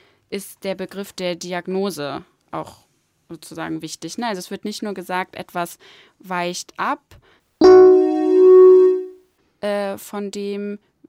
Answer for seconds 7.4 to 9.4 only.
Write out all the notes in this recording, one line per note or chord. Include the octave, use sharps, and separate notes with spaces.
D#4 F#4